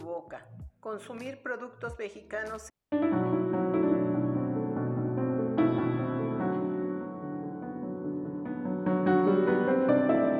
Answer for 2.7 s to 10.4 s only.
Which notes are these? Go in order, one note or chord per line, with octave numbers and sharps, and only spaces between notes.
D4
E4
B2 F#3 F#4
B2 E4
F#3 C4 F#4
A3 E4
D4
B2 E4
B2
C4
A3
B2
B2
C4
A3
B2 E4
B2
C4
A3
D3 F#3 F#4
D3
B3
F#3
D3
D3
B3
F#3
D3
D3
B3
F#3
D3 F#3 F#4
D3 F#3 F#4
G3 B3 G4
F#3 B3 B4
C4 C5
C3 D4 D5
A3 E4 E5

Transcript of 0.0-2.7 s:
boca. Consumir productos mexicanos